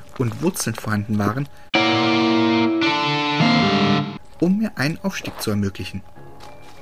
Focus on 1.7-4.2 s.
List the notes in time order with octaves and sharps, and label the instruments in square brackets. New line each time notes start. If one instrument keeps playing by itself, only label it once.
[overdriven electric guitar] A#3 D5 [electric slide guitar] E4 C#5 F#5
[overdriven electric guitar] D4 A4
[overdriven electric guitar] D3 F5 [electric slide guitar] D#3 A#3 C4
[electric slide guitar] G#2 G3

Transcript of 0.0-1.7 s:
und Wurzeln vorhanden waren,